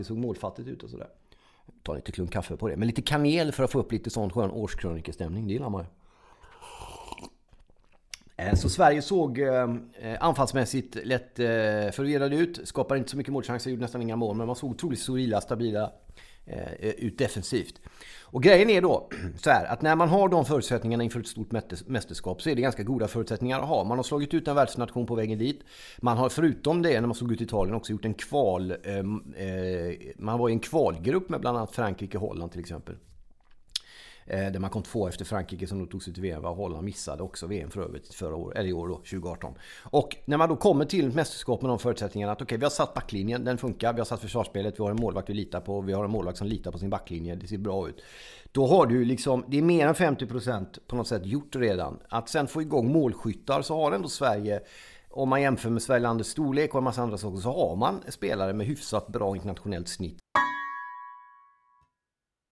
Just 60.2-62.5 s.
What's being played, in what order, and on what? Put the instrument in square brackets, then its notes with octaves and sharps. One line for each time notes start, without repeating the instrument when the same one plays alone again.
[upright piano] B5 C#6 G#6 A#6